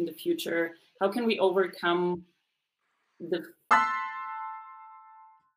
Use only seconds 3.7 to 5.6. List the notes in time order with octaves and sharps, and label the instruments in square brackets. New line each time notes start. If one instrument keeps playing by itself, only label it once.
[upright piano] A5 C6 E6 F#6 A6 B6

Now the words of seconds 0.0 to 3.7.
in the future. How can we overcome the